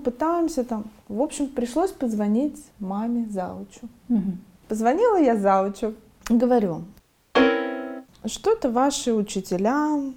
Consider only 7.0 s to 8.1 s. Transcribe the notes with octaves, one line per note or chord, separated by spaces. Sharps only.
C4 C#4 E4 A#4 B4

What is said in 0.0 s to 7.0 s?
пытаемся там. В общем, пришлось позвонить маме Заучу. Угу. Позвонила я Заучу, говорю,